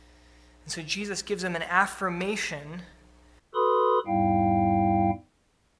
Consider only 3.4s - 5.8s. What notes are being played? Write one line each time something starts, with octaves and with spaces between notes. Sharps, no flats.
F#4 A4 B4 B5 C6 D#6
E2 G#2 G3 E4 F5 G5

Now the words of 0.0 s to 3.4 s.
And so Jesus gives them an affirmation